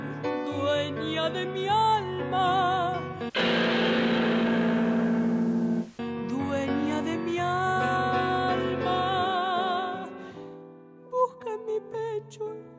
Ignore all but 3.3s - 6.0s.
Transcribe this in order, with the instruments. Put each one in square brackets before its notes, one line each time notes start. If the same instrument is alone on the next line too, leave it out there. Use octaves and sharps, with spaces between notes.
[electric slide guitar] F3 A3 A#3 G4 B4 C5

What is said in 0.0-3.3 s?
dueña de mi alma,